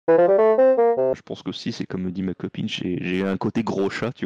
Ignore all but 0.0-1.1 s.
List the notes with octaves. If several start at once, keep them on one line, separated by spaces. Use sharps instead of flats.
E3
F3
G3
A3
C4
A#3
C3